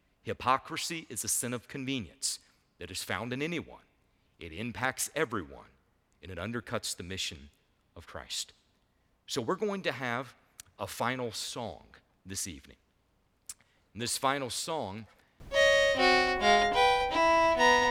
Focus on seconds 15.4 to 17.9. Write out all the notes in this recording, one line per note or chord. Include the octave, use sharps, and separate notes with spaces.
C#5 D#5
C4 F#4
G#3 F5
B4 G5
E4
B3 A#5